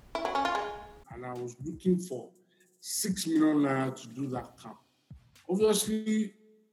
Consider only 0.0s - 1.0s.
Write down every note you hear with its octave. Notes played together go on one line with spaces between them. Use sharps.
E4
F#3
C#4
F4
G#3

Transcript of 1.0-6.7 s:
And I was looking for 6 million naira to do that camp. Obviously,